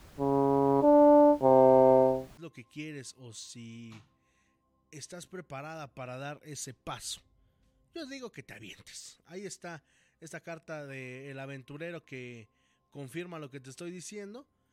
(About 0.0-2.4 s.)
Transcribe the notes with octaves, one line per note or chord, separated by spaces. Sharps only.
C#3
D4
C3